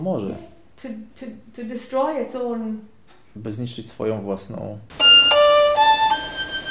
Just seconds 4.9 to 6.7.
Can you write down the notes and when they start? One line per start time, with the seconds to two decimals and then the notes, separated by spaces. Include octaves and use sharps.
5.01 F6
5.33 D5
5.77 A5
6.12 G6